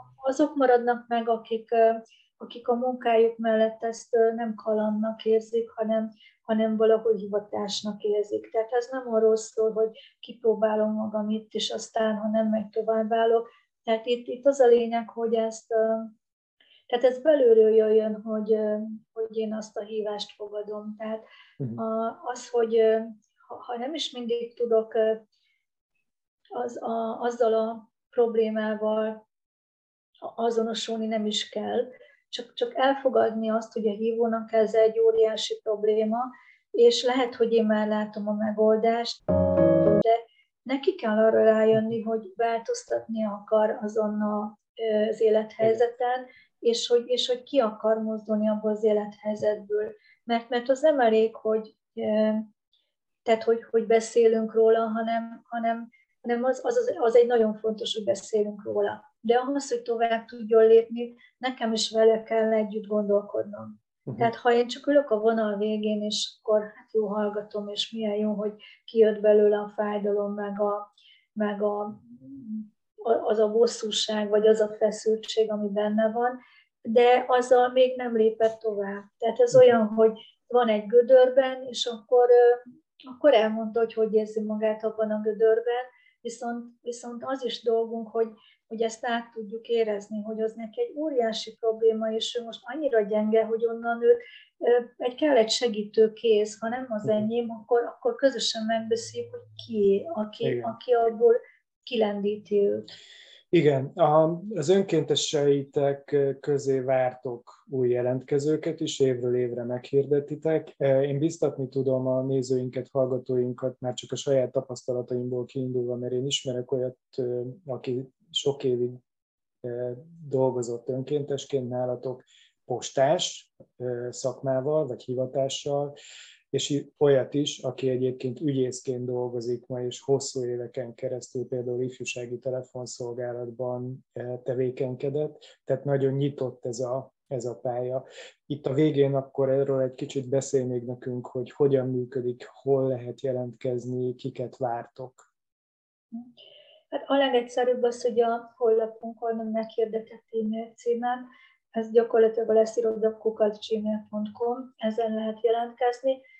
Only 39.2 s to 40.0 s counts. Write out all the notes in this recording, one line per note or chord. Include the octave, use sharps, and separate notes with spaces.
F#2 C#5 D#5
E3 C#5 D#5
G#3 C#5 D#5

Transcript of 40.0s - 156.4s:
de neki kell arra rájönni, hogy változtatni akar azon az élethelyzeten, és hogy, és hogy ki akar mozdulni abból az élethelyzetből. Mert, mert az nem elég, hogy, tehát hogy, hogy beszélünk róla, hanem, hanem, hanem az, az, az egy nagyon fontos, hogy beszélünk róla de ahhoz, hogy tovább tudjon lépni, nekem is vele kell együtt gondolkodnom. Uh-huh. Tehát ha én csak ülök a vonal végén, és akkor hát jó hallgatom, és milyen jó, hogy kijött belőle a fájdalom, meg, a, meg a, az a bosszúság, vagy az a feszültség, ami benne van, de azzal még nem lépett tovább. Tehát ez olyan, hogy van egy gödörben, és akkor, akkor elmondta, hogy hogy érzi magát abban a gödörben, viszont, viszont az is dolgunk, hogy hogy ezt át tudjuk érezni, hogy az neki egy óriási probléma, és ő most annyira gyenge, hogy onnan őt egy kell egy segítő kéz, ha nem az enyém, akkor, akkor közösen megbeszéljük, hogy ki, aki, aki abból kilendíti őt. Igen, az önkénteseitek közé vártok új jelentkezőket is, évről évre meghirdetitek. Én biztatni tudom a nézőinket, hallgatóinkat, már csak a saját tapasztalataimból kiindulva, mert én ismerek olyat, aki sok évig dolgozott önkéntesként nálatok, postás szakmával vagy hivatással, és olyat is, aki egyébként ügyészként dolgozik ma, és hosszú éveken keresztül például ifjúsági telefonszolgálatban tevékenykedett, tehát nagyon nyitott ez a, ez a pálya. Itt a végén akkor erről egy kicsit beszél még nekünk, hogy hogyan működik, hol lehet jelentkezni, kiket vártok. Hát a legegyszerűbb az, hogy a honlapunkon meghirdetett e-mail címen, ez gyakorlatilag a leszirodakkukat.gmail.com, ezen lehet jelentkezni,